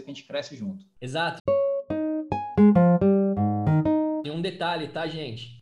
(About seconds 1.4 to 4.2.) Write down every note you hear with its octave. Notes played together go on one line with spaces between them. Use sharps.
C#5
D#4
G#5
G#3
F3
G3
G#2
D#3
D#4